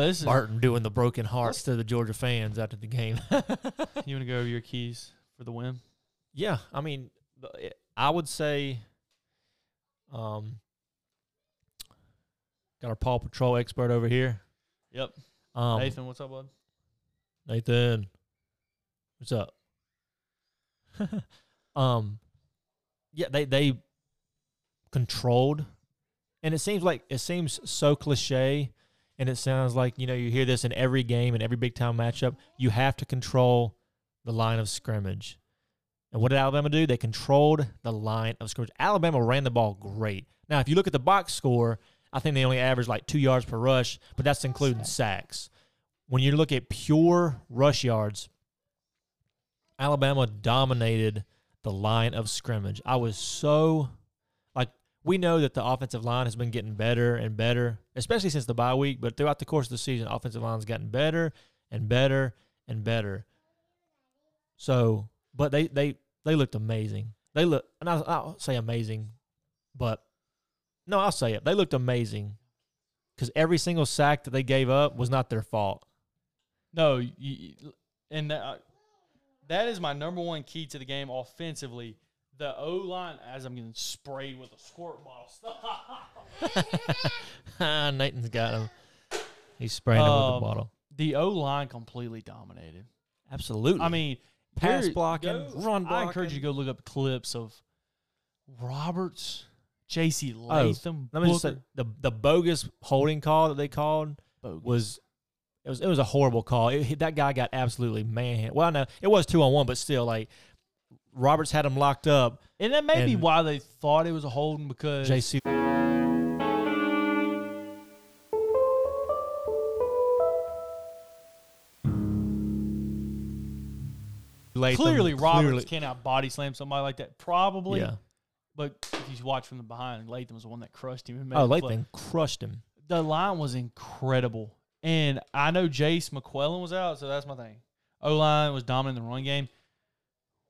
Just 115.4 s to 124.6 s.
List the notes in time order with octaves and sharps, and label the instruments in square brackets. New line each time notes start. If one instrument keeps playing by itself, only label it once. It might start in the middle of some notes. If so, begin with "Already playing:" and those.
[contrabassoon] E2 [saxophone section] C#3
[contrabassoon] G#2 [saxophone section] A3 C#4
[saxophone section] D4
[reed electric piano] A4
C5
C#5
D5
A4
B4
E5
[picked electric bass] C#2 G#2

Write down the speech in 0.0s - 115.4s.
This is Martin doing the broken hearts to the Georgia fans after the game. you want to go over your keys for the win? Yeah, I mean, I would say, um, got our Paw Patrol expert over here. Yep. Um, Nathan, what's up, bud? Nathan, what's up? um, yeah, they they controlled, and it seems like it seems so cliche, and it sounds like you know you hear this in every game and every big time matchup. You have to control the line of scrimmage. And what did Alabama do? They controlled the line of scrimmage. Alabama ran the ball great. Now, if you look at the box score, I think they only averaged like two yards per rush, but that's including sacks. When you look at pure rush yards, Alabama dominated the line of scrimmage. I was so we know that the offensive line has been getting better and better, especially since the bye week, but throughout the course of the season, offensive line's gotten better and better and better. So, but they they they looked amazing. They look, and I'll, I'll say amazing, but no, I'll say it. They looked amazing because every single sack that they gave up was not their fault. No, you, and that, that is my number one key to the game offensively. The O line, as I'm getting sprayed with a squirt bottle. Stop. Nathan's got him. He's spraying him with Um, the bottle. The O line completely dominated. Absolutely. I mean, Pass there- blocking, go- run I encourage you to go look up clips of Roberts, J.C. Latham, let me just say the the bogus holding call that they called bogus. was it was it was a horrible call. It, that guy got absolutely manhandled. Well, no, it was two on one, but still, like Roberts had him locked up. and that may be and- why they thought it was a holding because J.C.